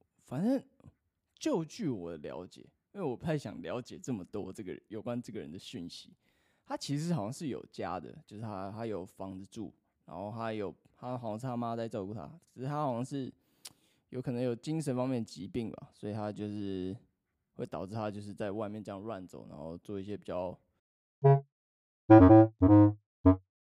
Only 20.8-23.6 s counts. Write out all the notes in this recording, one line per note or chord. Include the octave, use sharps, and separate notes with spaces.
C#3
A2
F#2
A2
F#2
G#2
F#2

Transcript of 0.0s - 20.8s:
反正就据我的了解，因为我不太想了解这么多这个有关这个人的讯息。他其实好像是有家的，就是他他有房子住，然后他有他好像是他妈在照顾他，只是他好像是有可能有精神方面疾病吧，所以他就是会导致他就是在外面这样乱走，然后做一些比较